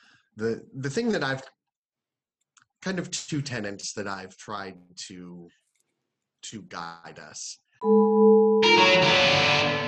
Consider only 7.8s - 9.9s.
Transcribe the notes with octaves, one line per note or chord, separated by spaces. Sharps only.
G#3 A4 B5
D#4 F4 A#4 B5
F#3 C#5 A#5
D3 B3 F5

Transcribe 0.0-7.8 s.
the the thing that I've kind of two tenets that I've tried to to guide us